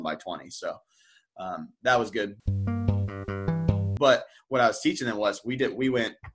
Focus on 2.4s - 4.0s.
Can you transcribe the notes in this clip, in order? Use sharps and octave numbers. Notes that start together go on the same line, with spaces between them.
G2
A#3
G2
G2
G2
E3
G2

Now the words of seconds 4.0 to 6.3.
But what I was teaching them was we did, we went,